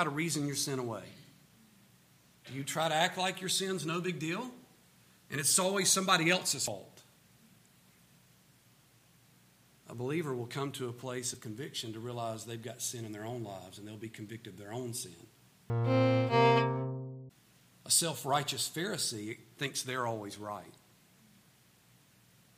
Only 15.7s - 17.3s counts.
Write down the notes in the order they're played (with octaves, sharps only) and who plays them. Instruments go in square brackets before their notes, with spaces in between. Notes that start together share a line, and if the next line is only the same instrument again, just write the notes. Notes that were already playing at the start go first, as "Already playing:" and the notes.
Already playing: [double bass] A#2
[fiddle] C4
[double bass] C3 [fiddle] A#3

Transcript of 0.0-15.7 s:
to reason your sin away? You try to act like your sin's no big deal? And it's always somebody else's fault. A believer will come to a place of conviction to realize they've got sin in their own lives and they'll be convicted of their own sin.